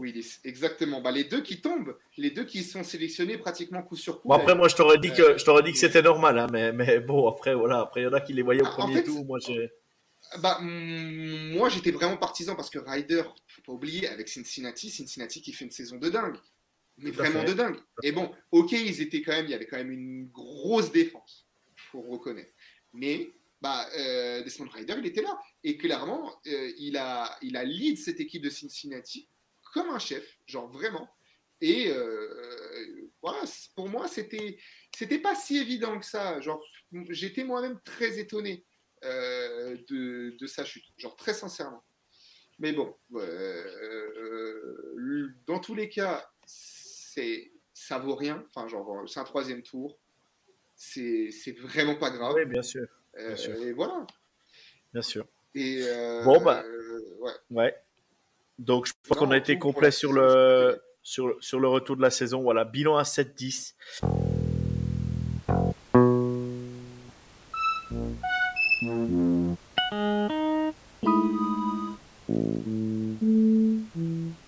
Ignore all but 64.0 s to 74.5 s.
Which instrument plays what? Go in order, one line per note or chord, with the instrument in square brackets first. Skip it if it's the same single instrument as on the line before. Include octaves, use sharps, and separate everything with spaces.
[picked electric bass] E1
F1
[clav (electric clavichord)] B2
[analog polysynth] E6
A#1
F#5
E7
A#2
F2
[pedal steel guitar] F#5
G#3
D#4
[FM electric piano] G#3 A3 D#4 E4 B5 D#6
[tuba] A1
A2
A3
E3